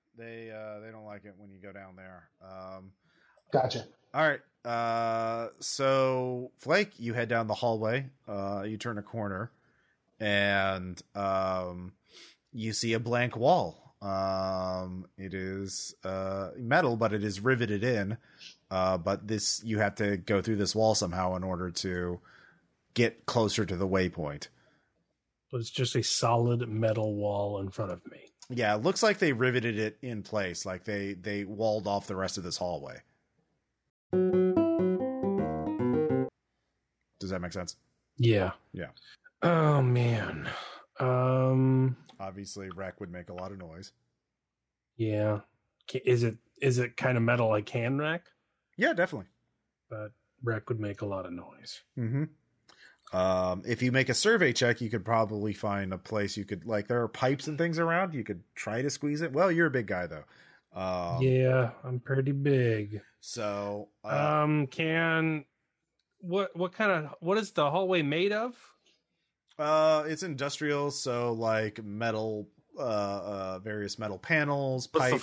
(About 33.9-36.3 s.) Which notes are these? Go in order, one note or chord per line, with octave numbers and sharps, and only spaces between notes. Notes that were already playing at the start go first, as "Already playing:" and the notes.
F#3
F#3
E4
F#3
C4
G3
D#2
D#4
B2
D#3
C3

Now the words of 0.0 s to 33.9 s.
They uh they don't like it when you go down there. Um. Gotcha. All right. Uh. So Flake, you head down the hallway. Uh. You turn a corner, and um, you see a blank wall. Um. It is uh metal, but it is riveted in. Uh. But this you have to go through this wall somehow in order to get closer to the waypoint. But it's just a solid metal wall in front of me. Yeah, it looks like they riveted it in place, like they they walled off the rest of this hallway.